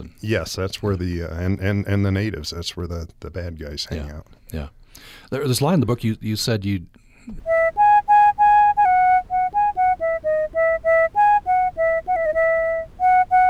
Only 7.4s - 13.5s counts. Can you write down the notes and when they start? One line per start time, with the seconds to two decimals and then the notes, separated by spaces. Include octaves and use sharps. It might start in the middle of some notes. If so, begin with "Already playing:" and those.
7.47 E5
7.77 G#5
8.08 G#5
8.39 G#5
8.77 G#5
8.85 F#5
9.31 F#5
9.54 G#5
9.77 F#5
10.01 E5
10.24 D#5
10.54 E5
10.84 E5
11.16 G#5
11.47 F#5
11.77 E5
12.07 F#5
12.16 E5
12.26 D#5
12.34 E5
13.00 F#5
13.31 F#5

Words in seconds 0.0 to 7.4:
Yeah. And, yes, that's where the uh, and, and and the natives. That's where the, the bad guys hang yeah. out. Yeah. There, this line in the book you you said you